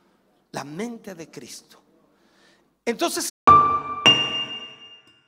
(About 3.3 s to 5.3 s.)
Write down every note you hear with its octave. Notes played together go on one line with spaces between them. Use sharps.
D6
F7